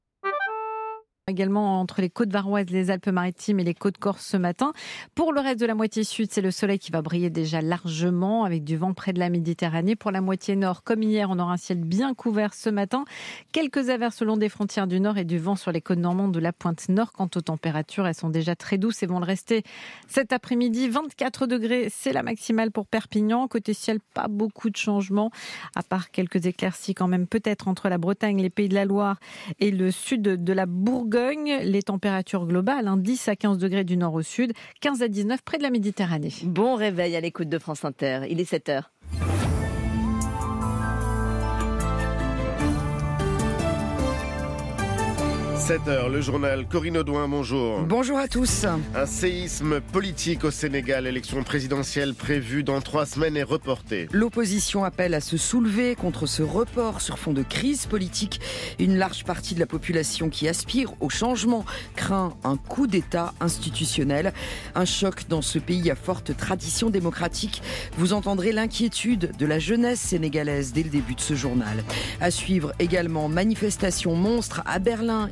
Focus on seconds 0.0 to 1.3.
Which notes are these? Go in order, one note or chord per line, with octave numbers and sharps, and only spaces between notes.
G4
D5
G5
A4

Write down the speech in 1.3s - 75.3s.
également entre les côtes varoises, les Alpes-Maritimes et les côtes corses ce matin. Pour le reste de la moitié sud, c'est le soleil qui va briller déjà largement avec du vent près de la Méditerranée. Pour la moitié nord, comme hier, on aura un ciel bien couvert ce matin. Quelques averses le long des frontières du nord et du vent sur les côtes normandes de la pointe nord. Quant aux températures, elles sont déjà très douces et vont le rester cet après-midi. 24 degrés, c'est la maximale pour Perpignan. Côté ciel, pas beaucoup de changements, à part quelques éclaircies quand même peut-être entre la Bretagne, les Pays de la Loire et le sud de la Bourgogne. Les températures globales, hein, 10 à 15 degrés du nord au sud, 15 à 19 près de la Méditerranée. Bon réveil à l'écoute de France Inter. Il est 7 heures. 7h, le journal Corinne Audouin, bonjour. Bonjour à tous. Un séisme politique au Sénégal, élection présidentielle prévue dans trois semaines est reportée. L'opposition appelle à se soulever contre ce report sur fond de crise politique. Une large partie de la population qui aspire au changement craint un coup d'État institutionnel. Un choc dans ce pays à forte tradition démocratique. Vous entendrez l'inquiétude de la jeunesse sénégalaise dès le début de ce journal. À suivre également manifestation monstre à Berlin